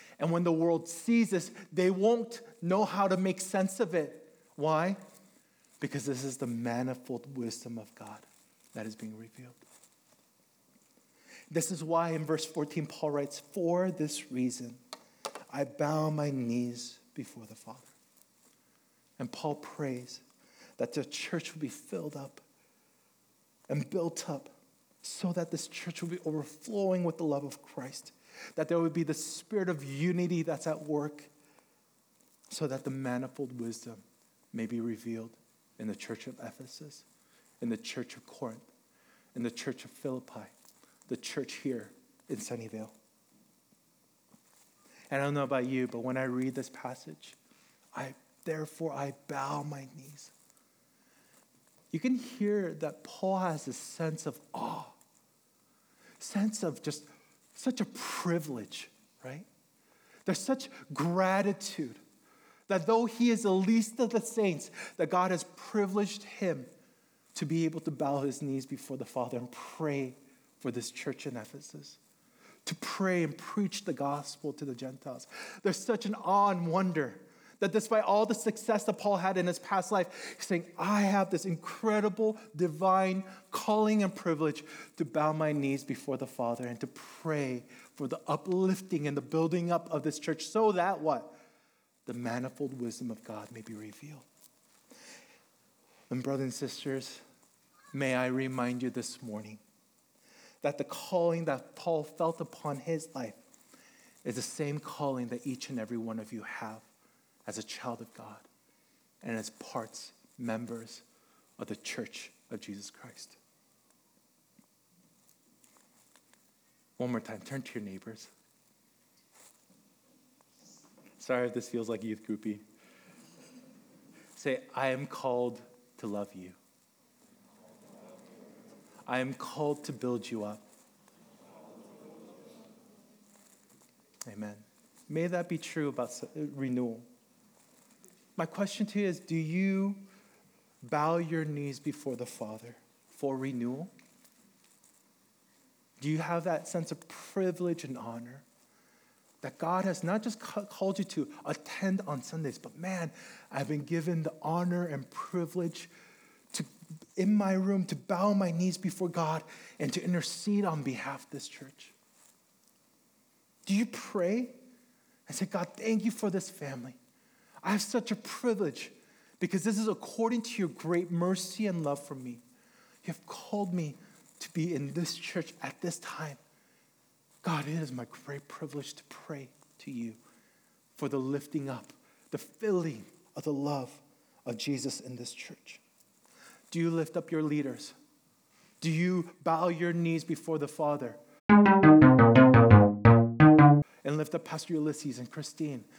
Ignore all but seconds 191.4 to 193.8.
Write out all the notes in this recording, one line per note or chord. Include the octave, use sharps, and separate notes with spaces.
G#3
G3
D#3
C3
A#2
C3
A#2
G#2
A#2
D#3
D3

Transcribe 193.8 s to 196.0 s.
and lift up Pastor Ulysses and Christine